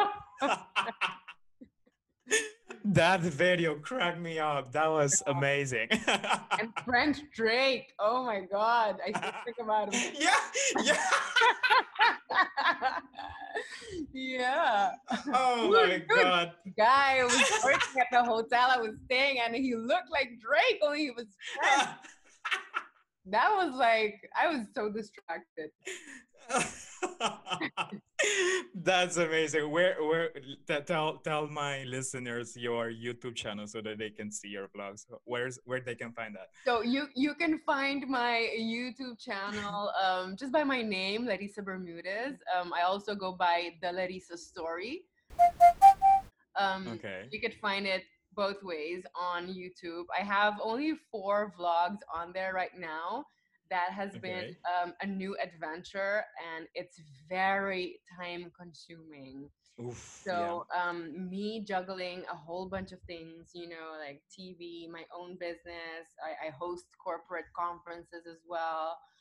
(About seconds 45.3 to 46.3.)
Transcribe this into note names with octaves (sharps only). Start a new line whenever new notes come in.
F5
F5
G5
G5